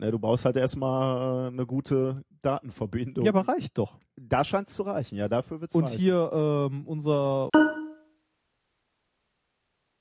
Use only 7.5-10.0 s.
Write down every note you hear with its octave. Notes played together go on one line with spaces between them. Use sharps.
D#4 F#6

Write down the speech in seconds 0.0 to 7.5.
Ne? Du brauchst halt erstmal äh, eine gute Datenverbindung. Ja, aber reicht doch. Da scheint es zu reichen, ja, dafür wird's Und reichen. hier ähm, unser.